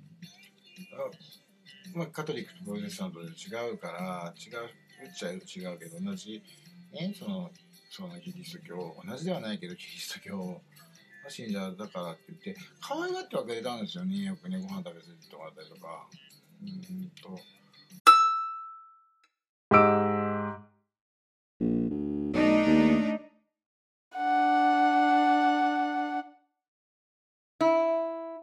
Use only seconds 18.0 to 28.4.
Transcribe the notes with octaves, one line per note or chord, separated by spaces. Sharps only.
E6
G#2 G4 D#5 D6 E6 D7
A#1
D2
B1 A3 D4 D#4
D#2
D4 F#5
E4